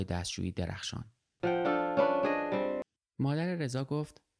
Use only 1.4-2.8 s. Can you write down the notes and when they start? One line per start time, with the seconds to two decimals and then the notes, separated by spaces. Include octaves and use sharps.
1.43 F3 F#5 G5
1.65 D4 F4 A4
1.97 C#4 D4 B4
2.23 D4 G#4 D#5
2.52 G3 C4